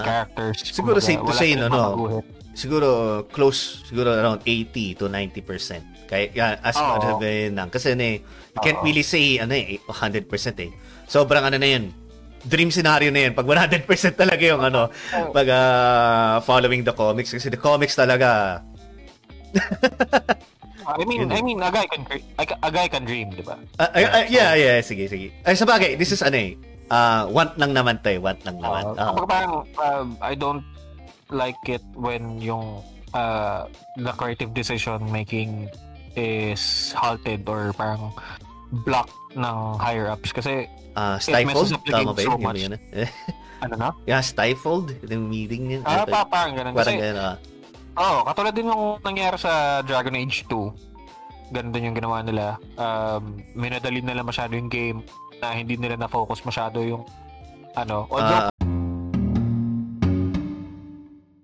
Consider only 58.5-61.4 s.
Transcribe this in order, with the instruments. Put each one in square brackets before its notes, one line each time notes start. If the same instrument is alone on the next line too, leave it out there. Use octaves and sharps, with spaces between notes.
[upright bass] F2
D#1
A#2
F#2
D4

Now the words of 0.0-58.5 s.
characters. Siguro Kumbaga, safe to say, no, no? Siguro close siguro around 80 to 90%. Kaya yeah, as much as lang kasi ne, you can't really say ano eh 100% eh. Sobrang ano na 'yun. Dream scenario na 'yan pag 100% talaga yung ano pag ah, following the comics kasi the comics talaga I mean, Yun eh. I mean, a guy can a, guy can dream, di ba? Ah, ah, ah, yeah, yeah, sige, sige. Ay, sa bagay, this is ano eh, ah, want lang naman eh, want lang naman. Uh, Ah. parang um, I don't like it when yung uh, the creative decision making is halted or parang blocked ng higher ups kasi Ah, stifled, the tama ba yun? so Yun much. yun? Eh, ano na? yeah, stifled, yung meeting niya. Ah, pa, parang ganun. Parang Kasi, ganun, ah. oh, katulad din yung nangyari sa Dragon Age 2. Ganun din yung ginawa nila. Um, minadali nila masyado yung game na hindi nila na-focus masyado yung ano, although Ah.